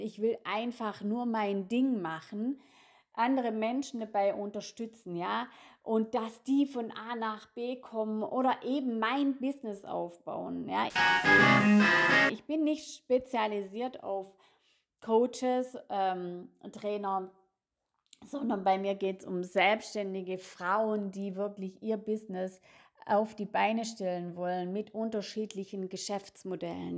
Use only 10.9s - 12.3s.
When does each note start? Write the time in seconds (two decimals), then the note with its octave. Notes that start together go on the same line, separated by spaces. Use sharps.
10.96 F#5 G#5 A#5
11.24 G2 B3 G#4 G#5
11.38 A2 C3 G#3 F#4 G#4 D5
11.60 G#3
11.80 E4 F4 C5
12.09 C#4 F#4 G#4 C#5 D#5 F5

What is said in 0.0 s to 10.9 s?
Ich will einfach nur mein Ding machen andere Menschen dabei unterstützen, ja, und dass die von A nach B kommen oder eben mein Business aufbauen, ja.